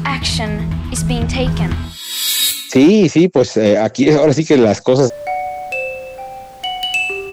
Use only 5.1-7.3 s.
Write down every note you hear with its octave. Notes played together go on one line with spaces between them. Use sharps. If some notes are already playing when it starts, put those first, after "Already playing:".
Already playing: D5
F#5
C5 E7
G5
F#5 F#7
F#7
E7
G4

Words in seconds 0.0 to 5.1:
action is being taken. Sí, sí, pues eh, aquí ahora sí que las cosas